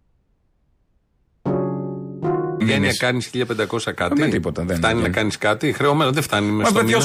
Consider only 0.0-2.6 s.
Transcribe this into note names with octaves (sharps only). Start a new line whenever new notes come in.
C#3 F#3 C#4 D4 F4 G#4
D#3 F4 F#4